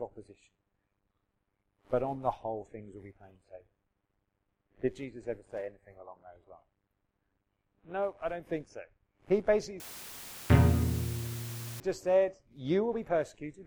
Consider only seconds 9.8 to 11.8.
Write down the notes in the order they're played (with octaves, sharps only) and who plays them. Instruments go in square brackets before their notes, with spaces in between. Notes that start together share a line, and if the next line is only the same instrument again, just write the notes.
[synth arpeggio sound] E2 C#3 [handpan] A#2